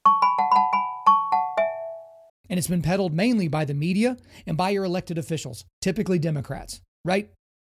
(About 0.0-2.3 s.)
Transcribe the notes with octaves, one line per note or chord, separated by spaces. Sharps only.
A5 C#6
G#5 B5
F#5 A5
B5
F#5 A5
G#5 B5
A5 C#6
F#5 A5
E5 G#5